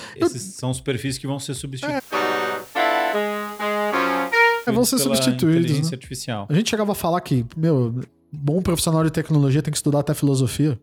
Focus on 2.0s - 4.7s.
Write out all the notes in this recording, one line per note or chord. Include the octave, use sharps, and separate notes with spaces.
G#2 B2 F#3 G3 D#4 F#4
B3 D4 E4 F4 A4 F#5
G#3
G#3
F#2 F3 C#4
A#4